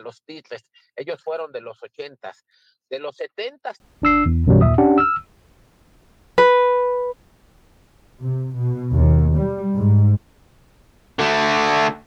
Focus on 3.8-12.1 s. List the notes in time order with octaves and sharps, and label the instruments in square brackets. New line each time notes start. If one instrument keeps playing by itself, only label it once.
[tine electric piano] G1 D4 E6 C7
E2
B1 F#2 B2 E3 F#3 G3
D#2 A#2 E5 D#6
C#4 D4 G4 F#5
E6 F6
[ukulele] B4
[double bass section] C3
B2
D#2
G3
G#2
[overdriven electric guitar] D3 A3